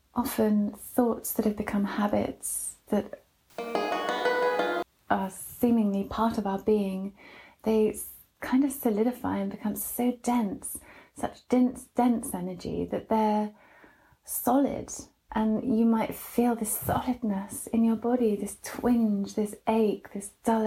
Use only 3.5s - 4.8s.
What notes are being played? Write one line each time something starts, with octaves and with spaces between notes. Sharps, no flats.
A#3
G#4
F#4
B3
B4
G#4
F4